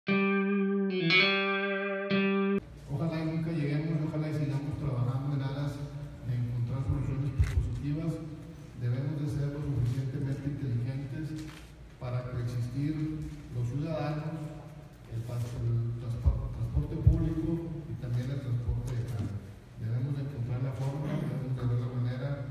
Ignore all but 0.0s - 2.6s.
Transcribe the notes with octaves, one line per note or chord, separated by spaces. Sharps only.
G3
F#3
E3
F#3
G3
G3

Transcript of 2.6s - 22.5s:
Ojalá y nunca lleguemos, ojalá y sigamos trabajando en aras de encontrar soluciones positivas. Debemos de ser lo suficientemente inteligentes para coexistir los ciudadanos, el, transporte, público y también el transporte de carga. Debemos encontrar la forma, debemos de ver la manera